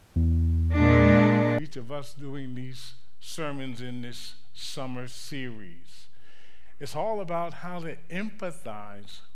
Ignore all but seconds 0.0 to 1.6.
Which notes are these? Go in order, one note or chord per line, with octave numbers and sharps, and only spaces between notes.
E2
A#2 G#3 D4